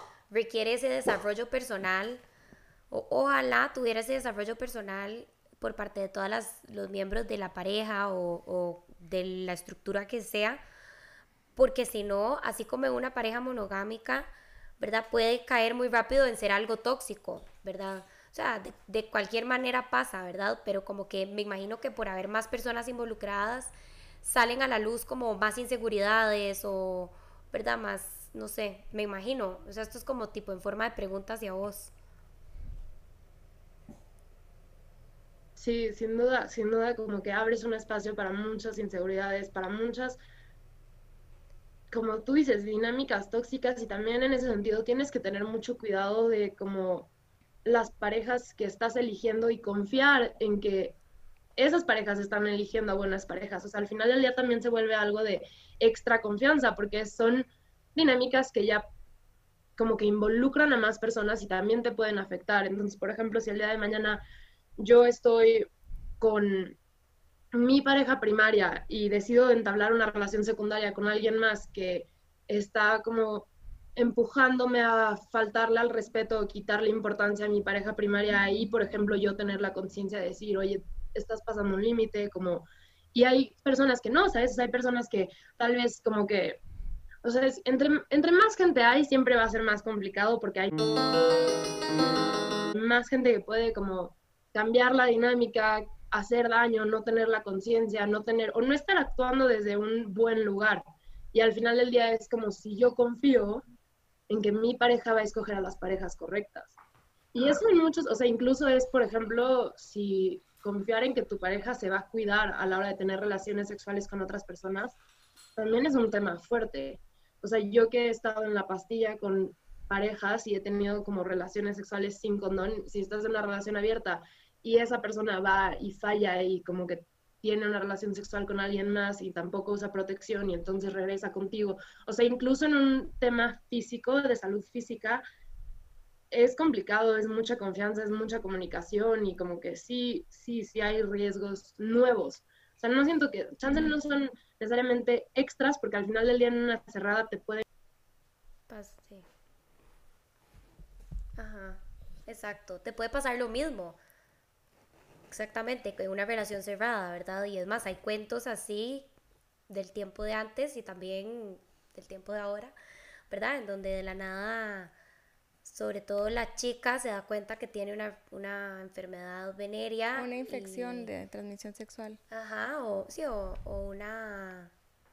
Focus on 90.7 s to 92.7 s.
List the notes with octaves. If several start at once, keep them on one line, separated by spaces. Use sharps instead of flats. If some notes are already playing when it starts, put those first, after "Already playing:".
Already playing: D#3
A3
C4
E3
D#4
G#4
G#4
D#4
D#3
E3 C4
G#3
G#3
G#3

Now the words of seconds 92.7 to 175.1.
más gente que puede como cambiar la dinámica, hacer daño, no tener la conciencia, no tener, o no estar actuando desde un buen lugar. Y al final del día es como si yo confío en que mi pareja va a escoger a las parejas correctas. Y eso en muchos, o sea, incluso es, por ejemplo, si confiar en que tu pareja se va a cuidar a la hora de tener relaciones sexuales con otras personas, también es un tema fuerte. O sea, yo que he estado en la pastilla con parejas y he tenido como relaciones sexuales sin condón, si estás en una relación abierta y esa persona va y falla y como que tiene una relación sexual con alguien más y tampoco usa protección y entonces regresa contigo. O sea, incluso en un tema físico, de salud física, es complicado, es mucha confianza, es mucha comunicación y como que sí, sí, sí hay riesgos nuevos. O sea, no siento que, chances no son necesariamente extras porque al final del día en una cerrada te puede... Sí. Ajá, exacto, te puede pasar lo mismo. Exactamente, con una relación cerrada, ¿verdad? Y es más, hay cuentos así del tiempo de antes y también del tiempo de ahora, ¿verdad? En donde de la nada, sobre todo la chica se da cuenta que tiene una, una enfermedad venérea. Una infección de transmisión sexual. Ajá, o sí, o, o, una